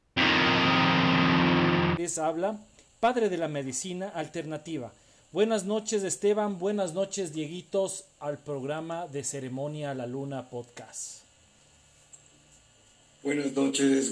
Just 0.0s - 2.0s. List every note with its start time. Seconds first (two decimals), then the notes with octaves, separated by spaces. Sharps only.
0.17 F2 D#3